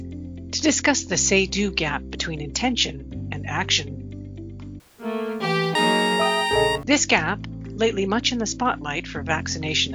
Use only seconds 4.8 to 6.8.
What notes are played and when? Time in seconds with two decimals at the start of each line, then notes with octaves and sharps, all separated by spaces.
5.01 A3 A#3
5.41 E3 G4
5.75 F#3 A#3 D#4 G#4 A#5
6.19 E5 G5 D#6
6.51 A#1 C#3 G#4 A4 D#5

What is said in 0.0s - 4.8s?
to discuss the say do gap between intention and action.